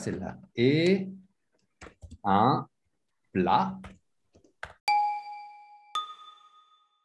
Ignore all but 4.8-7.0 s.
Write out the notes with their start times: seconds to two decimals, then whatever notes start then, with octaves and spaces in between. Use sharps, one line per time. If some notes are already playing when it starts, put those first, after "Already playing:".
4.88 G#5
5.95 D#6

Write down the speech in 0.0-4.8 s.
c'est là. Et un plat